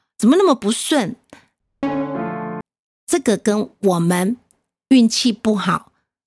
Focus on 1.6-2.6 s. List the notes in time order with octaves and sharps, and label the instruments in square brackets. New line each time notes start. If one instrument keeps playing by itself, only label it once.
[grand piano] D3 [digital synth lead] C#4
[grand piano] F3 A3 F4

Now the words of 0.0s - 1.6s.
怎么那么不顺？